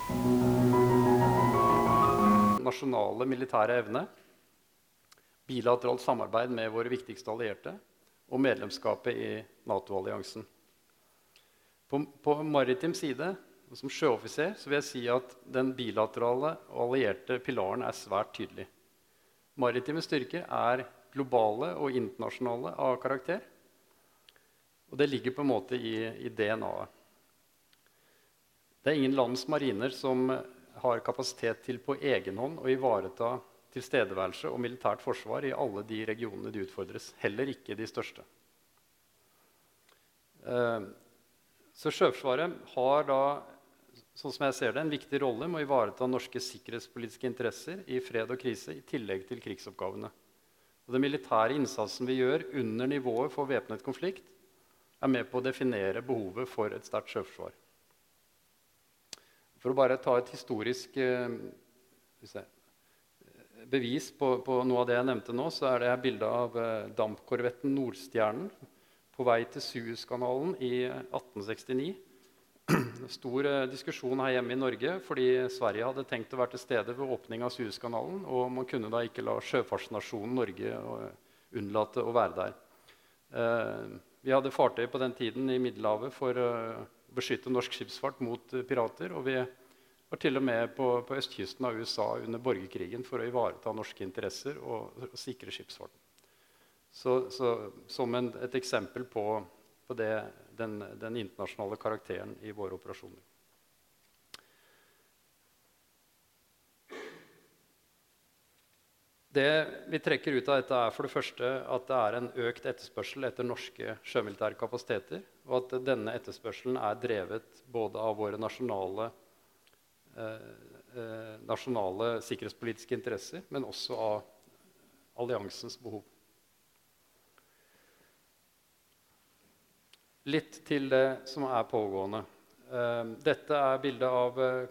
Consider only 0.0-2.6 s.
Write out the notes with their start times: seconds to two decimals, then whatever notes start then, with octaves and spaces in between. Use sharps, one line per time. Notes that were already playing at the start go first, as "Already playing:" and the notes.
Already playing: B5
0.09 B1
0.24 B2
0.41 B1
0.58 B2
0.73 B2 B5
0.89 B2 A#5
1.06 B2 G#5
1.21 B1 A#5
1.37 A#1 B5
1.53 A#1 C#6
1.69 E3 B5
1.86 A#1 C#6
2.02 A#1 D#6
2.18 G#2 C#6
2.34 C#6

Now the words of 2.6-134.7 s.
nasjonale militære evne, bilateralt samarbeid med våre viktigste allierte og medlemskapet i Nato-alliansen. På, på maritim side som sjøoffiser vil jeg si at den bilaterale og allierte pilaren er svært tydelig. Maritime styrker er globale og internasjonale av karakter. Og det ligger på en måte i, i DNA-et. Det er ingen lands mariner som har kapasitet til på egen hånd å ivareta tilstedeværelse og militært forsvar i alle de regionene de utfordres. Heller ikke de største. Eh, så Sjøforsvaret har da sånn som jeg ser det, en viktig rolle med å ivareta norske sikkerhetspolitiske interesser i fred og krise i tillegg til krigsoppgavene. Og Den militære innsatsen vi gjør under nivået for væpnet konflikt, er med på å definere behovet for et sterkt sjøforsvar. For å bare ta et historisk eh, bevis på, på, noe av det jeg nevnte nå, så er det her av eh, dampkorvetten Nordstjernen på vei til Suezkanalen i 1869 stor eh, diskusjon her hjemme i Norge fordi Sverige hadde tenkt å være til stede ved åpning av Suezkanalen. Og man kunne da ikke la sjøfartsnasjonen Norge eh, unnlate å være der. Eh, vi hadde fartøy på den tiden i Middelhavet for å beskytte norsk skipsfart mot pirater. Og vi var til og med på, på østkysten av USA under borgerkrigen for å ivareta norske interesser og, og sikre skipsfarten. Så, så som en, et eksempel på på det, den, den, internasjonale karakteren i våre operasjoner. Det vi trekker ut av dette, er for det første at det er en økt etterspørsel etter norske sjømilitære kapasiteter, og at denne etterspørselen er drevet både av våre nasjonale, eh, eh, nasjonale sikkerhetspolitiske interesser, men også av alliansens behov. Litt til det som er pågående. Eh, dette er bildet av eh,